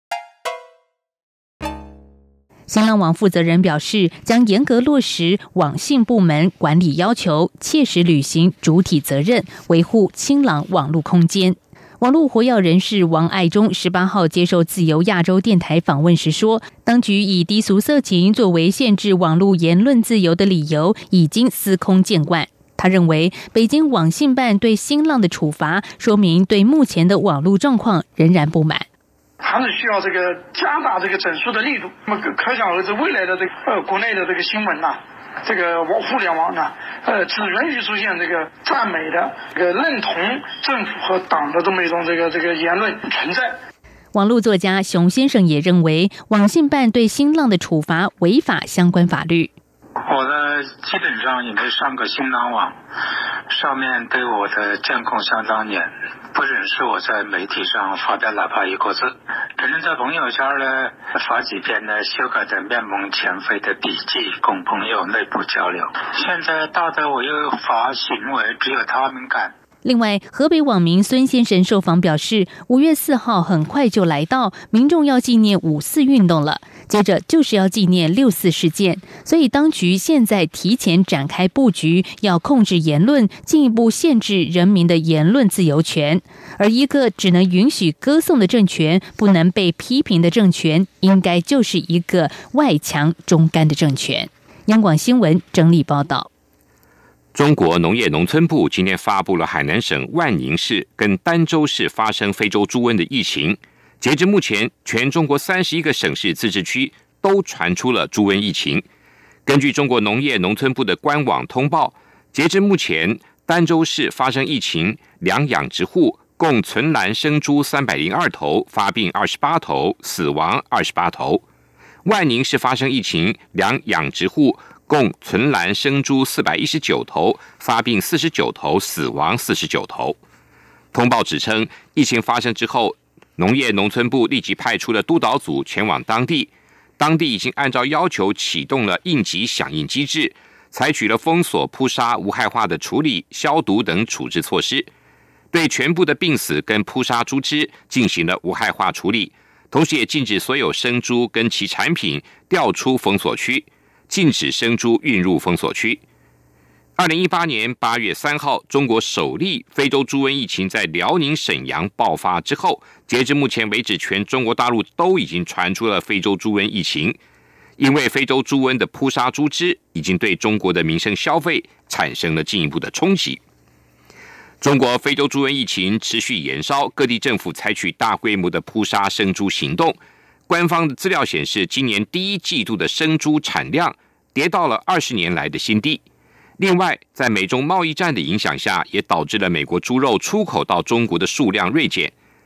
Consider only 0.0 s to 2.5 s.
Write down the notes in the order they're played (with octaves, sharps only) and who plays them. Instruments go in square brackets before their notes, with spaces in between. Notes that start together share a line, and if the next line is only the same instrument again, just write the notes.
[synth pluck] F5 G5 G#5 A#5
B4 C5 E5 F5 B5 C#6
C#2 D#4 D5 A5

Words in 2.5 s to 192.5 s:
新浪网负责人表示，将严格落实网信部门管理要求，切实履行主体责任，维护清朗网络空间。网络活跃人士王爱忠十八号接受自由亚洲电台访问时说，当局以低俗色情作为限制网络言论自由的理由，已经司空见惯。他认为，北京网信办对新浪的处罚，说明对目前的网络状况仍然不满。还是需要这个加大这个整肃的力度。那么可想而知，未来的这个呃国内的这个新闻呐，这个网互联网呢，呃，只允许出现这个赞美的、这个认同政府和党的这么一种这个这个言论存在。网络作家熊先生也认为，网信办对新浪的处罚违法相关法律。我呢，基本上也没上过新浪网，上面对我的监控相当严，不允许我在媒体上发表哪怕一个字，可能在朋友圈呢发几篇呢修改的面目全非的笔记，供朋友内部交流。现在大的我又发行为，只有他们敢。另外，河北网民孙先生受访表示，五月四号很快就来到，民众要纪念五四运动了，接着就是要纪念六四事件，所以当局现在提前展开布局，要控制言论，进一步限制人民的言论自由权。而一个只能允许歌颂的政权，不能被批评的政权，应该就是一个外强中干的政权。央广新闻整理报道。中国农业农村部今天发布了海南省万宁市跟儋州市发生非洲猪瘟的疫情。截至目前，全中国三十一个省市自治区都传出了猪瘟疫情。根据中国农业农村部的官网通报，截至目前，儋州市发生疫情，两养殖户共存栏生猪三百零二头，发病二十八头，死亡二十八头。万宁市发生疫情，两养殖户。共存栏生猪四百一十九头，发病四十九头，死亡四十九头。通报指称，疫情发生之后，农业农村部立即派出了督导组前往当地，当地已经按照要求启动了应急响应机制，采取了封锁、扑杀、无害化的处理、消毒等处置措施，对全部的病死跟扑杀猪只进行了无害化处理，同时也禁止所有生猪跟其产品调出封锁区。禁止生猪运入封锁区。二零一八年八月三号，中国首例非洲猪瘟疫情在辽宁沈阳爆发之后，截至目前为止，全中国大陆都已经传出了非洲猪瘟疫情。因为非洲猪瘟的扑杀猪只，已经对中国的民生消费产生了进一步的冲击。中国非洲猪瘟疫情持续延烧，各地政府采取大规模的扑杀生猪行动。官方的资料显示，今年第一季度的生猪产量跌到了二十年来的新低。另外，在美中贸易战的影响下，也导致了美国猪肉出口到中国的数量锐减。